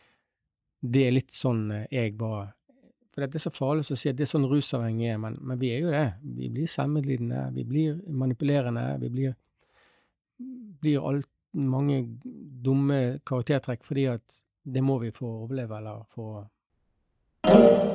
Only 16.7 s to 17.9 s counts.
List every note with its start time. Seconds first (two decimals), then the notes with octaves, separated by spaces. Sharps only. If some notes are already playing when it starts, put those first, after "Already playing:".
17.44 D#4
17.47 F3
17.51 G3
17.54 A#2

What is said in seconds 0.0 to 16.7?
Det er litt sånn eh, jeg bare For det er så farlig å si at det er sånn rusavhengig er, men, men vi er jo det. Vi blir selvmedlidende, vi blir manipulerende, vi blir, blir alt, mange dumme karaktertrekk fordi at det må vi få overleve, eller for